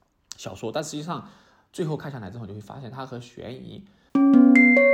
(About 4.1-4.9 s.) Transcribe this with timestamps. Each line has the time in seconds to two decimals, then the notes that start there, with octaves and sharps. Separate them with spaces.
4.15 C#4
4.34 B3
4.56 C7
4.77 C#5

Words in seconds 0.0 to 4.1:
小说，但实际上最后看下来之后，你会发现它和悬疑